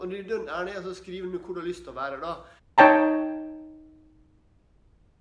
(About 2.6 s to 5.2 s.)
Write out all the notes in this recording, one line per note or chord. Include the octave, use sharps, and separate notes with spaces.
D#4 C#5 G5 A5 A#5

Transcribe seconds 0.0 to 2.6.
Og det er ærlig, så skriver du hvor du har lyst til å være. da.